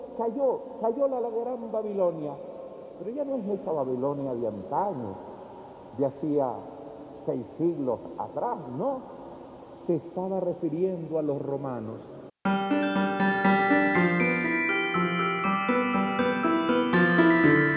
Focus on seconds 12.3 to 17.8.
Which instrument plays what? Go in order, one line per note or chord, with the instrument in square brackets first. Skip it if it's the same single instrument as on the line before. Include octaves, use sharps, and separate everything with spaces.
[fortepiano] G3 [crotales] F6
[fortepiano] D4
[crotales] G6
[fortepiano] G3
[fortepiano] G3 [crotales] A6
[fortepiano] G3 [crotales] B6
[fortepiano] D4 [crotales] B6
[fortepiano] F3 [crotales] C7
[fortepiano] B3 [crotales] D7
[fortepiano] E4 [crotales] B6
[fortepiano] G4 [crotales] F6
[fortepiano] F3 [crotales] E6
[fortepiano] G4 [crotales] E6
[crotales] E6
[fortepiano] G3 [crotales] D6
[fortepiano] B3 [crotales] E6
[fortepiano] G3 [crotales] E6
[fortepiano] B3 [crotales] G6
[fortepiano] E4 [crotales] E6
[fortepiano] B3 [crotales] F6
[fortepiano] F3 [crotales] A6
[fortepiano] E4
[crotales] B6
[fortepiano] D3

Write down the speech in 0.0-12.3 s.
cayó, cayó la, gran Babilonia. Pero ya no es esa Babilonia de antaño, de hacía seis siglos atrás, no se estaba refiriendo a los romanos,